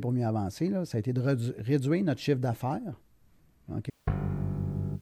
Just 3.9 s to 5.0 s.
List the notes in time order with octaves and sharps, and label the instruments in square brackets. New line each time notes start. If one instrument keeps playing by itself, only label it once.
[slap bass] G1 F#2